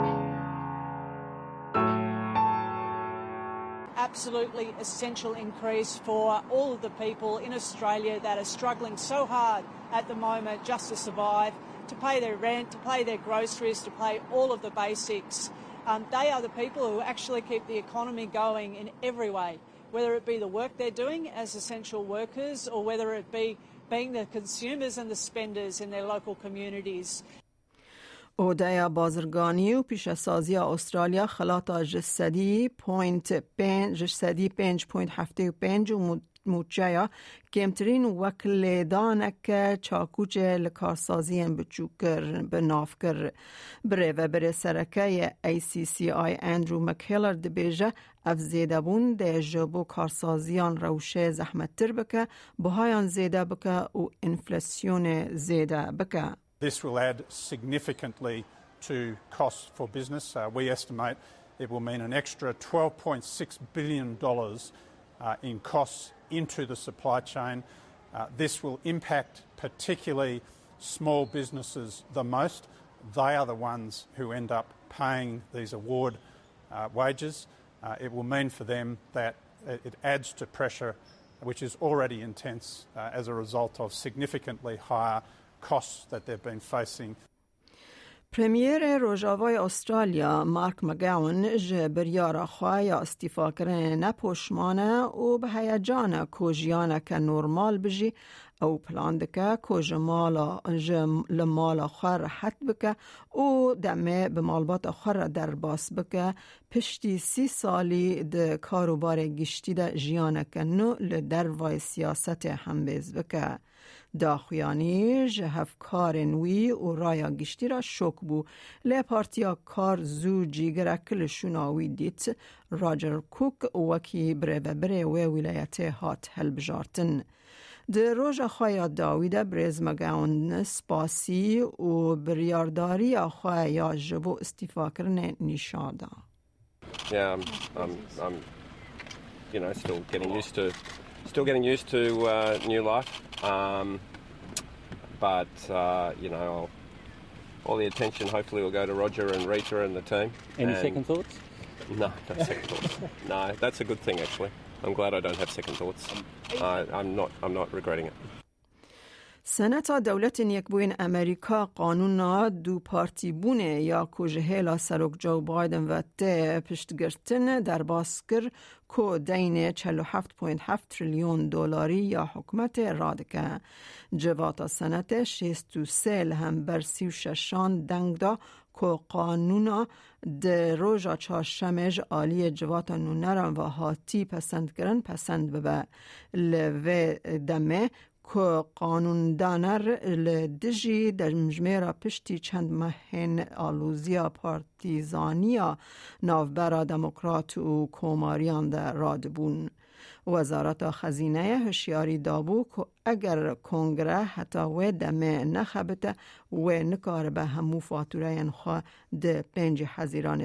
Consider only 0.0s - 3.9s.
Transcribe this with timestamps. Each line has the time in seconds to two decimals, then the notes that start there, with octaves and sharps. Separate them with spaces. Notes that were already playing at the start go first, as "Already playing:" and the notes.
Already playing: E2 C#3 G#3 A5
1.74 A2 F#3 A3 E6
2.35 A5